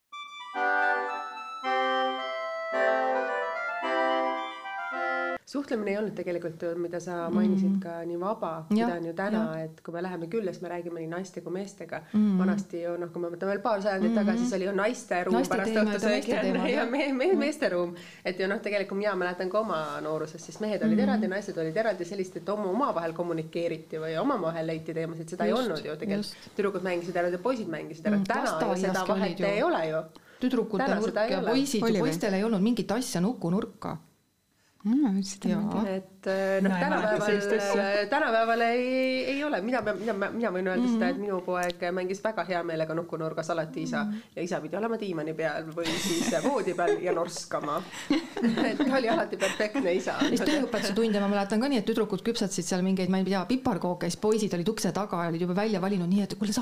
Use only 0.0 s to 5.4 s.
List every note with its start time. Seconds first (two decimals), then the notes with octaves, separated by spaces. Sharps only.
0.13 D6
0.27 D6
0.40 B5
0.54 B3 D4 G4 G5
0.81 A5
1.08 E6
1.36 E6
1.64 C4 G4 C6
2.18 E5
2.72 A3 C4 G4 D5
2.87 E5
3.00 C5
3.14 B4
3.28 D5
3.41 E5
3.55 F5
3.68 A5
3.82 C4 E4 G4 B5
3.99 B5
4.10 C6
4.37 D6
4.50 B5
4.64 G5
4.78 F5
4.92 C4 F4 E5